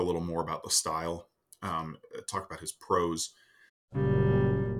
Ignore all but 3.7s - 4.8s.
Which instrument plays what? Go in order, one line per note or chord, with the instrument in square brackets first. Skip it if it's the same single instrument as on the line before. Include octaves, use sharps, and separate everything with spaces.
[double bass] F#1 A#2 [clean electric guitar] C#3 [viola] G3